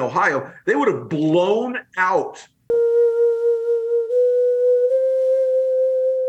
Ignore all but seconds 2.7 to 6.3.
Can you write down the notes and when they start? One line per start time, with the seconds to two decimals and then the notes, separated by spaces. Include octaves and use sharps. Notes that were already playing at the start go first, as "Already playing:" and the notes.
Already playing: A#4
4.09 B4
4.88 C5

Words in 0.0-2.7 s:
Ohio, they would have blown out